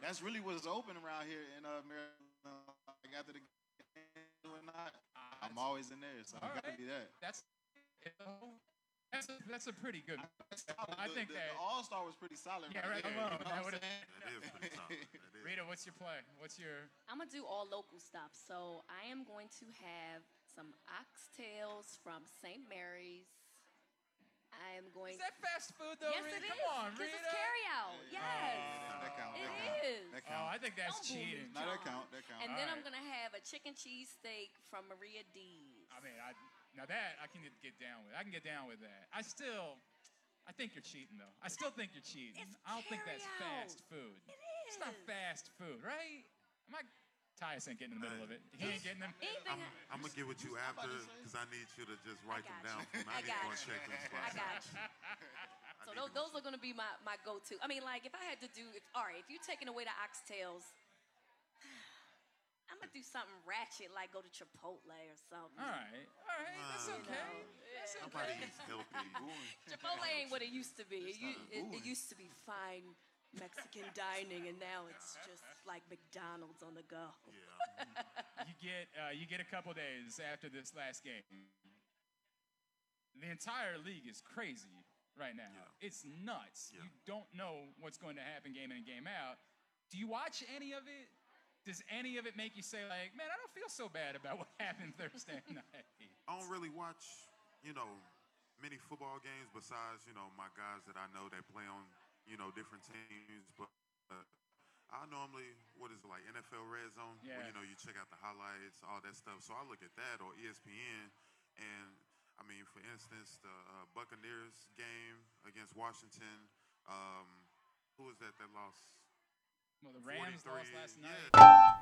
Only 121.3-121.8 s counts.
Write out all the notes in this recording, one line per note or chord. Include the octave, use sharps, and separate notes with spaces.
G5 A5 E6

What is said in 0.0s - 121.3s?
That's really what's open around here in uh, Maryland. Like after the game or not, I'm always in there. So all I gotta right. be that. That's that's a, that's a pretty good. I think the, that. the All Star was pretty solid. Yeah, right right. there, you know that what I'm? That is pretty solid. That is. Rita, what's your play? What's your? I'm gonna do all local stuff. So I am going to have some oxtails from St. Mary's. I am going. Is that fast food though? yes, Rita? it is. Come on, 'cause Rita. it's carry out. Yes, That count. it that count. is. That Oh, count. I think that's Don't boo me, cheating. No, that count. That count. And All then I'm right. gonna have a chicken cheese steak from Maria D's. I mean, I now that I can get, get down with. I can get down with that. I still, I think you're cheating though. I still think you're cheating. It's I don't think that's carry-out. fast food. It It's not is. fast food, right? Am I? Tyus ain't getting in the middle of it. He ain't getting them. Anything. I'm, I'm gonna get with you after because I need you to just write them got down. you. For me. I I need to got go you. and check them I spots. got out. you. So need those, those are going to be my, my go-to. I mean, like if I had to do, if, all right, if you're taking away the oxtails, I'm gonna do something ratchet, like go to Chipotle or something. All right, all right, that's Uh, okay. That's Nobody okay. eats healthy. Chipotle ain't what it used to be. It, it, it used to be fine Mexican dining, and now it's just like McDonald's on the go. Yeah. you get uh, you get a couple days after this last game. The entire league is crazy right now. Yeah. It's nuts. Yeah. You don't know what's going to happen game in and game out. Do you watch any of it? Does any of it make you say like, man, I don't feel so bad about what happened Thursday night? I don't really watch, you know, many football games besides, you know, my guys that I know that play on, you know, different teams. But uh, I normally, what is it like NFL Red Zone? Yeah. Where, you know, you check out the highlights, all that stuff. So I look at that or ESPN, and I mean, for instance, the uh, Buccaneers game against Washington. Um, who was that that lost? Well, the Rams lost last night.